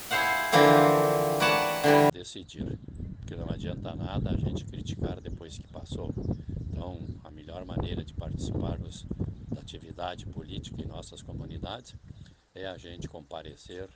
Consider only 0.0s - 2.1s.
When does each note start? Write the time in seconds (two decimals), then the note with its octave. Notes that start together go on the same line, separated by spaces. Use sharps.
0.11 E4 G#4 C5 F5 F#5
0.52 D3 E3 F3 A#3 C4
1.40 A#4 B4 C#5 D5 F#5 A5
1.83 D3 E3 G3